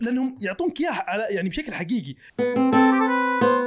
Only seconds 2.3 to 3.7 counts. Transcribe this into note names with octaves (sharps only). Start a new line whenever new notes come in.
B3
C4
C4 A4
G4
A4
B4
B3 C5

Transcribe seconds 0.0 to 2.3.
لأنهم يعطونك إياها على يعني بشكل حقيقي.